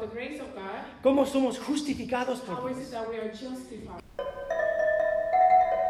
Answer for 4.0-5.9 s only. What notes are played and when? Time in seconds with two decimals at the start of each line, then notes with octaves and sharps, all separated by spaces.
4.19 C#5
4.50 E5
4.59 D#5
4.79 D#5
5.00 E5
5.33 F#5
5.41 E5
5.50 F#5
5.61 E5
5.72 C#5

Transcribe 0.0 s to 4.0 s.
the grace of God. cómo somos justificados por How is Dios it that we are justified?